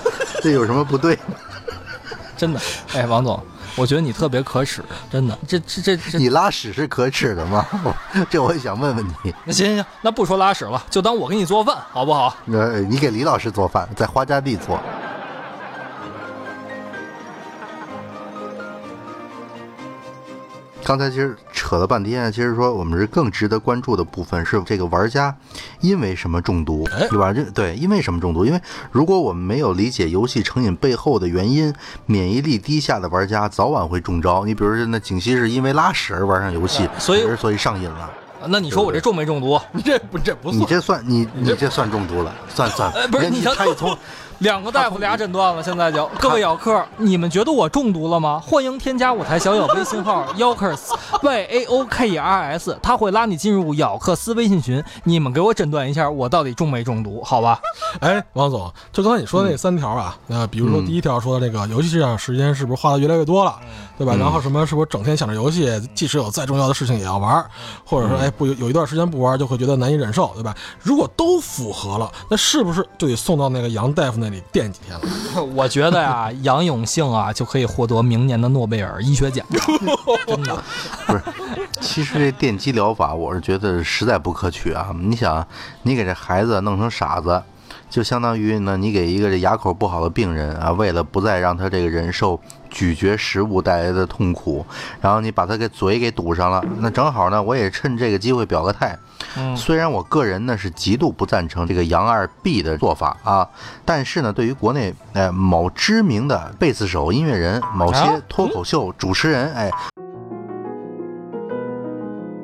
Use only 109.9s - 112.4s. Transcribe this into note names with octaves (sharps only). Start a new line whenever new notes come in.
F3 F#4
A#2
G#3 F4
D#4 F#4
B3 G#4
F3
F4
F3
G#3 A#4
B2 B4
B3
D#4
G#3
F3